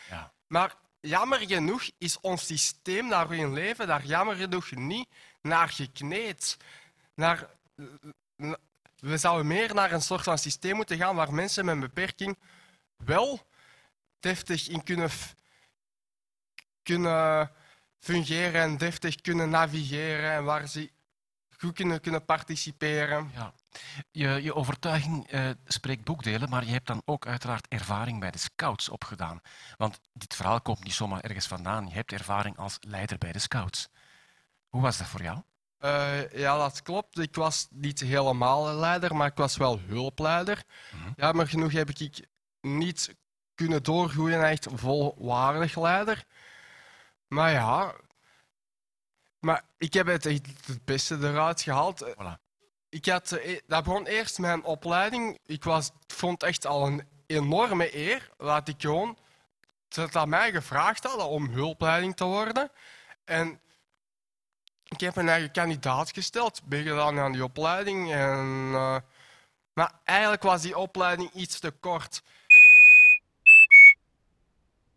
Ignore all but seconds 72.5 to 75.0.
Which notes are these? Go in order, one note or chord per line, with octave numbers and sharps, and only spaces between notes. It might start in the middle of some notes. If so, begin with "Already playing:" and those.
Already playing: D#7
E7
C#7